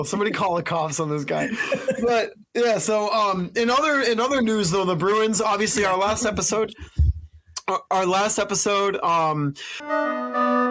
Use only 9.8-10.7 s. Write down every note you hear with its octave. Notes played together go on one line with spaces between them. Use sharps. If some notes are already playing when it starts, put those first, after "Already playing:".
Already playing: D4
D#5
B3
B3 D5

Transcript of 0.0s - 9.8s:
Somebody call the cops on this guy. But yeah, so um in other in other news though, the Bruins, obviously our last episode our last episode, um,